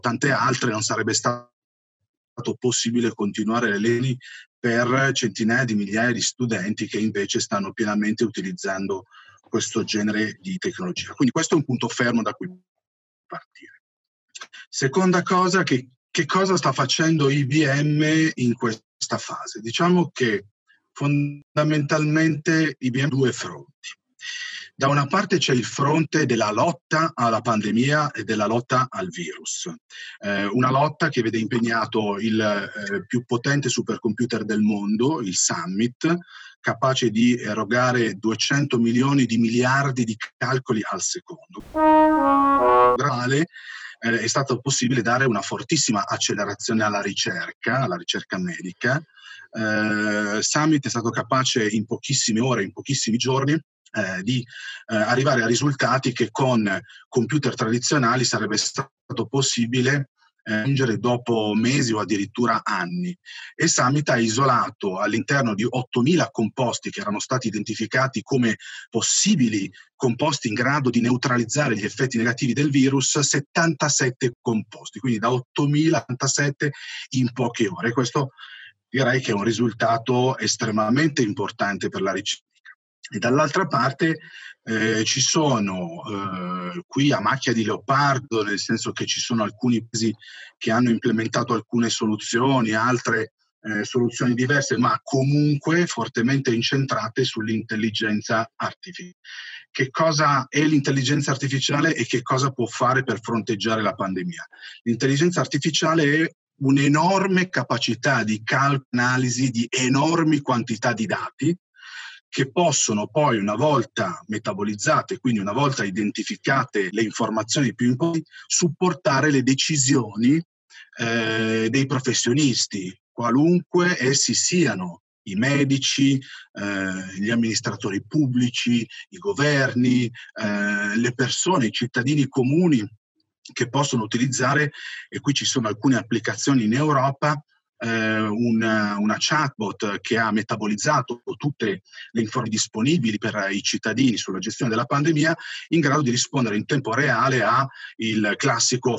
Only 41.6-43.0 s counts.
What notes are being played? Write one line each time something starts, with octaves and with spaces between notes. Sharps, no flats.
D#4
C#4
B2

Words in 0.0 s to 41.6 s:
tante altre non sarebbe stato possibile continuare le lezioni per centinaia di migliaia di studenti che invece stanno pienamente utilizzando questo genere di tecnologia. Quindi questo è un punto fermo da cui partire. Seconda cosa, che, che cosa sta facendo IBM in questa fase? Diciamo che fondamentalmente IBM ha due fronti. Da una parte c'è il fronte della lotta alla pandemia e della lotta al virus, eh, una lotta che vede impegnato il eh, più potente supercomputer del mondo, il Summit, capace di erogare 200 milioni di miliardi di calcoli al secondo,